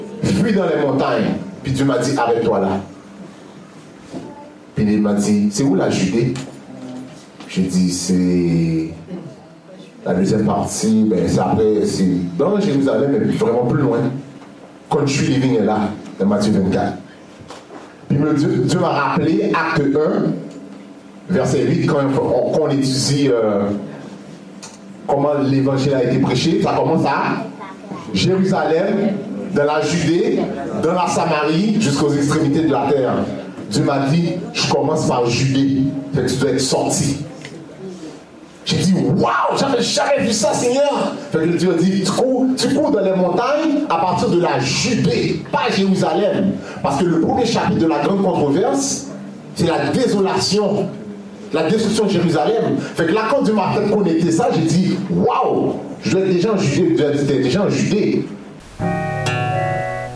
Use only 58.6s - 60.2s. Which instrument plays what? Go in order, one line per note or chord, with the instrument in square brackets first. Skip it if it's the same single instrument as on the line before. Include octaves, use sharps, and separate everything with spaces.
[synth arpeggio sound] A2 D3 F3 [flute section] F#4 D#5 G5
[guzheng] B2
[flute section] F#4 C#5 E5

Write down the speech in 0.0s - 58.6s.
fuient dans les montagnes. Puis Dieu m'a dit, arrête-toi là. Puis il m'a dit, c'est où la Judée? J'ai dit, c'est la deuxième partie, ben, c'est après, c'est dans Jérusalem, mais vraiment plus loin. Country Living est là, dans Matthieu 24. Puis Dieu, m'a rappelé, acte 1, verset 8, quand on, étudie euh, comment l'évangile a été prêché, ça commence à Jérusalem, dans la Judée, dans la Samarie, jusqu'aux extrémités de la terre. Dieu m'a dit, je commence par Judée, fait que tu dois être sorti. J'ai dit, waouh, j'avais jamais vu ça, Seigneur. Fait que Dieu dit, tu cours, tu cours dans les montagnes à partir de la Judée, pas Jérusalem. Parce que le premier chapitre de la grande controverse, c'est la désolation, la destruction de Jérusalem. Fait que là, quand Dieu m'a fait connaître ça, j'ai dit, waouh, je dois être déjà en Judée, être déjà en Judée.